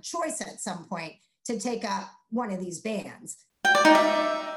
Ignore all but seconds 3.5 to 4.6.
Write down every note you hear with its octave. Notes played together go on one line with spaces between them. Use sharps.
G5
D5
D#4
E5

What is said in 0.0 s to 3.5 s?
a choice at some point to take up one of these bans.